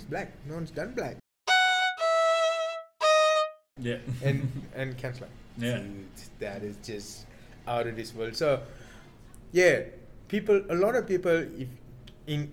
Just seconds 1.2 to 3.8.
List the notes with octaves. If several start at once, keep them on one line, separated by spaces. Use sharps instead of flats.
F#5
E5
D#5